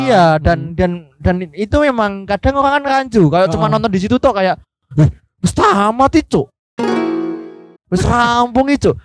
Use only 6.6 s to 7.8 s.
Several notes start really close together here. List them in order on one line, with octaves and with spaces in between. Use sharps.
A#3 G#4 F#4 F3 E4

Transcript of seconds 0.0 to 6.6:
Iya dan dan dan itu memang kadang orang kan rancu. Kalau cuma Oh. nonton di situ tuh kayak "Eh, wis tamat itu